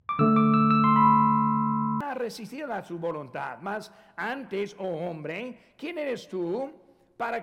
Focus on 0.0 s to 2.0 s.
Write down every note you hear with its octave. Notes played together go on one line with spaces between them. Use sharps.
D6
D3 A3 E6
D6
E6
E6
C6
B5